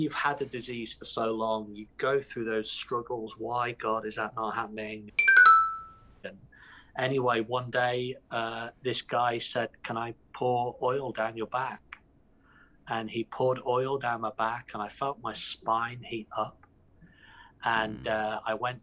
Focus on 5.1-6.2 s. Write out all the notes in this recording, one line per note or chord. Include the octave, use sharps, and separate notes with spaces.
D7
G6
F#6
E6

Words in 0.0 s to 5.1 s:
you've had a disease for so long you go through those struggles why god is that not happening